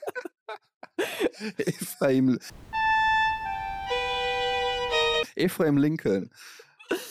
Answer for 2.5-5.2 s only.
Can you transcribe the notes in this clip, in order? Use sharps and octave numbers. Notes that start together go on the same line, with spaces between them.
A5
G5
B4
A#4 D#5